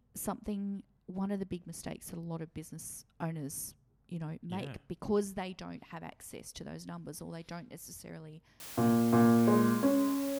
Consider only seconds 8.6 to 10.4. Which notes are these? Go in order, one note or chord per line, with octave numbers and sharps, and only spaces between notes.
A#2
A#2
G#3
C#4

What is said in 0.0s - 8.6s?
something. One of the big mistakes that a lot of business owners, you know, make Yeah. because they don't have access to those numbers or they don't necessarily